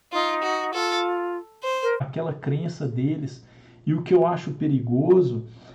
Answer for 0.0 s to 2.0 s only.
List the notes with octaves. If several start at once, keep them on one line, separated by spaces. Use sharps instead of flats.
D#4 F4
F#4
F4 A4
C5
A#4